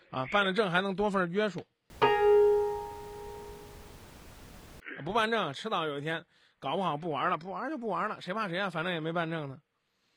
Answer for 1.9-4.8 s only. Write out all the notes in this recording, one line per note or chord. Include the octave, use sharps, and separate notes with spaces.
G#4 A#4 A#5